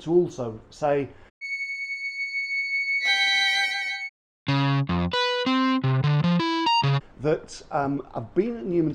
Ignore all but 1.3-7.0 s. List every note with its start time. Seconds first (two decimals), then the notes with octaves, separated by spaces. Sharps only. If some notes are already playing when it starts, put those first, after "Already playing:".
1.41 C#7
3.02 G5 B6
4.48 C#3
4.89 F2
5.13 B4
5.46 C4
5.84 C3
6.04 D3
6.24 F3
6.40 E4
6.66 A#5
6.83 C#3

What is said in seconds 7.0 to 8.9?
that I've been at Newman